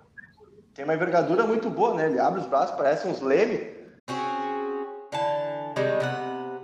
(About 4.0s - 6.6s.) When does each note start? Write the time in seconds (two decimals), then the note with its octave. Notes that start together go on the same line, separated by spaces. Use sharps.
4.08 C4 C#4 F#4 G#4
5.12 D3 E3 A5
5.76 C3 D#3 G3 G#3
6.00 C3 B3 F#5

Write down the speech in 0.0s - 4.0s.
Tem uma envergadura muito boa, né? Ele abre os braços, parece uns leme